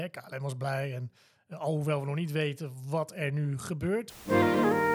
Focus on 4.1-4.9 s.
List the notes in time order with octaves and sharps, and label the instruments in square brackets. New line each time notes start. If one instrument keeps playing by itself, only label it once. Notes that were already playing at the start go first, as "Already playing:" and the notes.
[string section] G2 D#3 G3 A#3 F4 [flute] C5
[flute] A#4
C5
G#4
A#4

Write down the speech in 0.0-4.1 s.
Hè? KLM was blij. En alhoewel we nog niet weten wat er nu gebeurt.